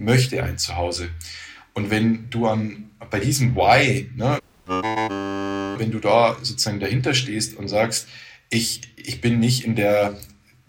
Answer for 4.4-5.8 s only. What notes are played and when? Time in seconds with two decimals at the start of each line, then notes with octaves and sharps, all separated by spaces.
4.69 F#2
4.82 A2
4.96 A2
5.09 G2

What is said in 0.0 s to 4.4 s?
möchte ein Zuhause. Und wenn du an, bei diesem Why, ne,